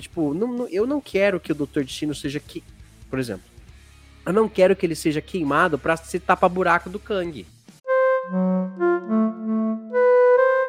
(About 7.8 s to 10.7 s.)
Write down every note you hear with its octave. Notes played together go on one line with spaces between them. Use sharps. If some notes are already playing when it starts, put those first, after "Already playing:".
C5
F#3
F4
A3
A3
B4
C5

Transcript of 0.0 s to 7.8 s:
Tipo, não, não, eu não quero que o Doutor Destino seja que. Por exemplo, eu não quero que ele seja queimado para ser tapa-buraco do Kang.